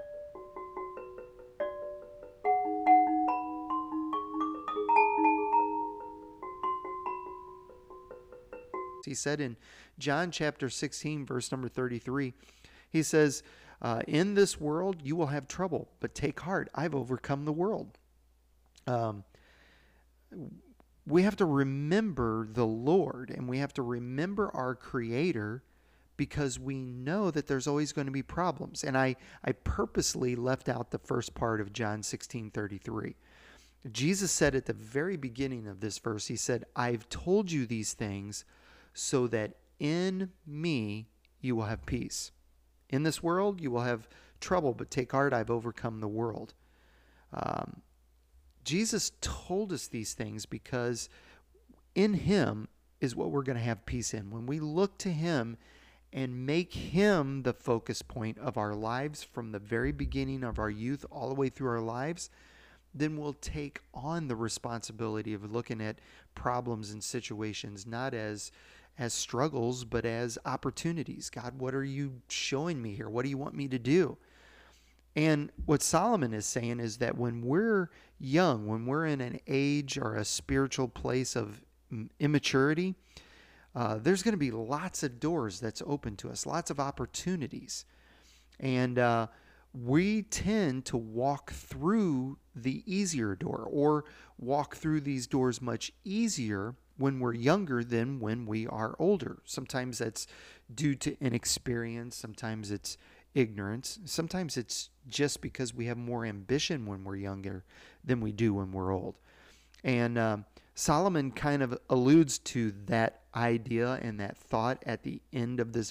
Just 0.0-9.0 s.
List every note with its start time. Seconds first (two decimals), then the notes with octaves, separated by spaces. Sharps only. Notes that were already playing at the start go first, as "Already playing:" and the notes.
Already playing: D5
0.14 B4
0.35 F#4
0.56 F#4
0.77 F#4
0.97 B4
1.18 B4
1.39 B4
1.60 F#4 D5
1.82 B4
2.02 B4
2.23 B4
2.44 G#4 F#5
2.65 D#4
2.86 D#4 F#5
3.07 D#4
3.28 B4 B5
3.49 D#4
3.70 D#4 C6
3.92 D#4
4.13 G#4 C#6
4.34 D#4
4.41 D6
4.55 B4
4.68 D#6
4.76 G#4
4.89 A#5
4.96 G#4 A5
5.18 D#4
5.24 A5
5.38 G#4
5.53 A#5
5.60 B4
5.80 F#4
6.00 B4
6.22 B4
6.43 F#4
6.63 F#4 C6
6.85 F#4
7.06 F#4 B5
7.26 F#4
7.48 F#4
7.69 B4
7.90 F#4
8.11 B4
8.32 B4
8.53 B4
8.74 F#4